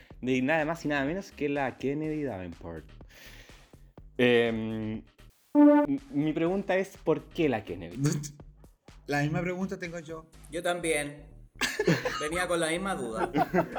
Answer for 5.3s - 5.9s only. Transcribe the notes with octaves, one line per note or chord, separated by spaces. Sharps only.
D4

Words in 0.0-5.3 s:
de nada más y nada menos que la Kennedy Davenport. Em,